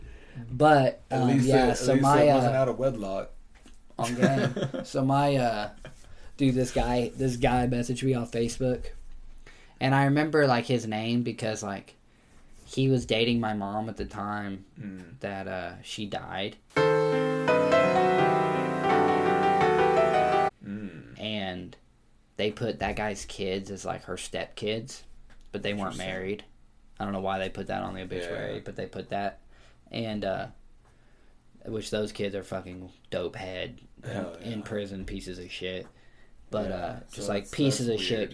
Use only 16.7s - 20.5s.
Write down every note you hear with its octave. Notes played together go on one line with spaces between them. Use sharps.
D#3 A4 C5
C4
G2 B4 D#5
C5 E5
F#3
F#4
D#3 G4
C4
G4
G2 F#4 A4
F#4
F#3 G4
G4
D#2 F#4 A4
G4 B4
E1 E5 G5
D#5 F#5
G4